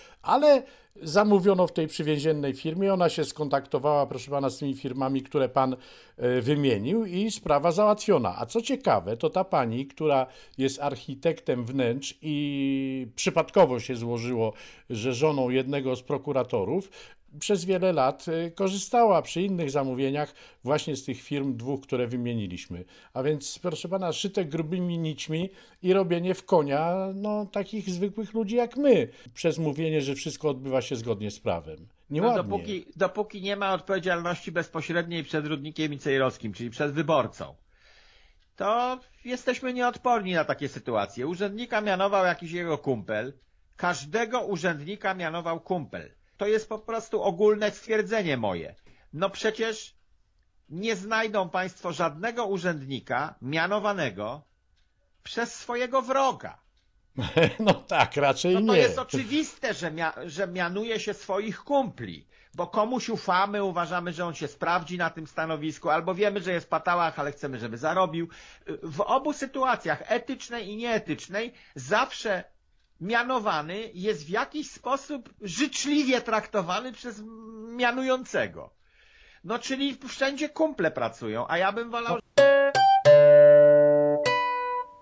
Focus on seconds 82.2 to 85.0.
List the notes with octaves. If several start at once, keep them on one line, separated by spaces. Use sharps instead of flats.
C#4
G5
D3
B4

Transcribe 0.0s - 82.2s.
Ale zamówiono w tej przywięziennej firmie, ona się skontaktowała, proszę pana, z tymi firmami, które pan e, wymienił i sprawa załatwiona. A co ciekawe, to ta pani, która jest architektem wnętrz i przypadkowo się złożyło, że żoną jednego z prokuratorów, przez wiele lat y, korzystała przy innych zamówieniach właśnie z tych firm dwóch, które wymieniliśmy. A więc, proszę pana, szyte grubymi nićmi i robienie w konia no, takich zwykłych ludzi jak my, przez mówienie, że wszystko odbywa się zgodnie z prawem. Nieładnie. No, dopóki, dopóki nie ma odpowiedzialności bezpośredniej przed Rudnikiem i Cejrowskim, czyli przed wyborcą, to jesteśmy nieodporni na takie sytuacje. Urzędnika mianował jakiś jego kumpel, każdego urzędnika mianował kumpel to jest po prostu ogólne stwierdzenie moje. No przecież nie znajdą Państwo żadnego urzędnika mianowanego przez swojego wroga. No tak, raczej no to nie. To jest oczywiste, że, mia że mianuje się swoich kumpli, bo komuś ufamy, uważamy, że on się sprawdzi na tym stanowisku, albo wiemy, że jest patałach, ale chcemy, żeby zarobił. W obu sytuacjach, etycznej i nieetycznej, zawsze mianowany jest w jakiś sposób życzliwie traktowany przez mianującego. No, czyli wszędzie kumple pracują, a ja bym wolał, no.